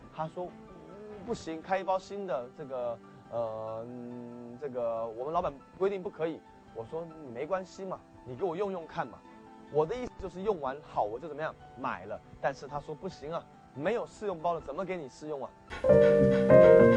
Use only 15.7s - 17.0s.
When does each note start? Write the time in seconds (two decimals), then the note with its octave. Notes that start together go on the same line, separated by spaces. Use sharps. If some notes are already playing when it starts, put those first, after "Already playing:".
15.84 C5
15.89 D3 G3 A#4 D5
16.19 C3 G3
16.49 C3 F3 C5 D#5
16.64 A#4
16.79 A#2 C5